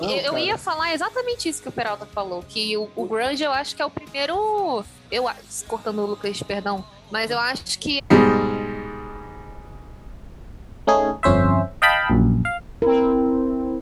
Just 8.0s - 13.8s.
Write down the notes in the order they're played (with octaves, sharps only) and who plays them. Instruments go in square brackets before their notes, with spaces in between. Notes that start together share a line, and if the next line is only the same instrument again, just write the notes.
[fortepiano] G#2 B2 G3 G#3
[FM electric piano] A3 C#4 D#4 G#4
G1 F2 C#4 C5 E5
D#5 F5 G5 A5 B5
A#1 F#2
F5
[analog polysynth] C4 E4 [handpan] A#4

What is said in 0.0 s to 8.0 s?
não, eu, eu ia falar exatamente isso que o Peralta falou, que o, o grunge eu acho que é o primeiro, eu cortando o Lucas, perdão, mas eu acho que